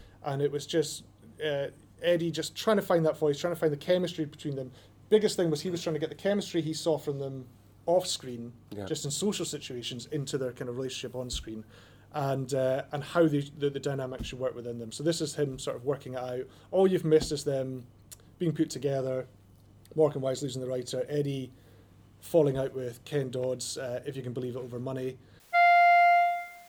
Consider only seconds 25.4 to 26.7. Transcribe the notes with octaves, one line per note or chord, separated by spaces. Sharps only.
F5